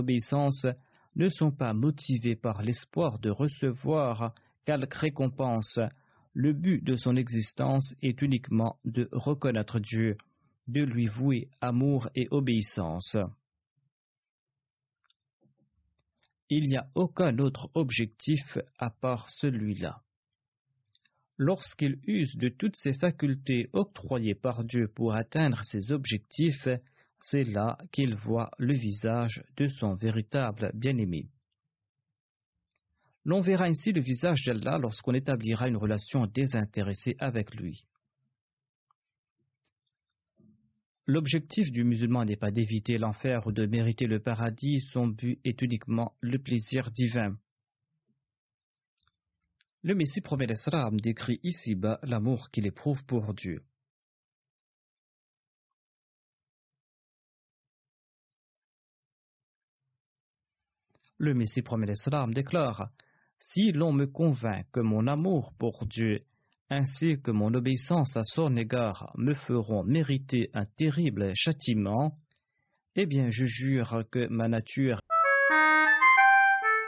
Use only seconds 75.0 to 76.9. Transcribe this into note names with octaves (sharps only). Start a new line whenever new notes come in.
E5
C#5
D#4
A5
C6
G5
A4